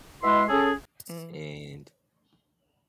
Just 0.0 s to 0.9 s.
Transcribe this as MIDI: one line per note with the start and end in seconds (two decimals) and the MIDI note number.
0.23 0.42 47
0.23 0.42 56
0.23 0.42 64
0.23 0.42 76
0.23 0.42 84
0.49 0.70 61
0.49 0.70 68
0.49 0.70 69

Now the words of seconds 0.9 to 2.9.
Mm. and